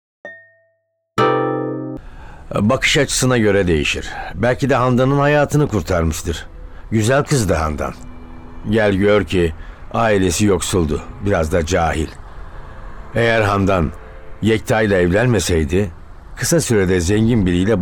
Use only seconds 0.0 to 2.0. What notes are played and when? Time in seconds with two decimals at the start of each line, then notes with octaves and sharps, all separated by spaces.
0.25 E5
1.18 C3 D#4 F4 A4 B4 D5 G5 E6